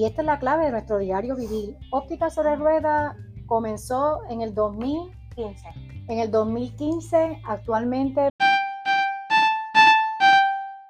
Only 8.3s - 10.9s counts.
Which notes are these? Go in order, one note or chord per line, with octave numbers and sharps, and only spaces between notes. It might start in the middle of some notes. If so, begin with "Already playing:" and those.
G5
G5
A5
A5
G5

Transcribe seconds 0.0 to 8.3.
esta es la clave de nuestro diario vivir. Óptica sobre rueda comenzó en el 2000 15. en el 2015, actualmente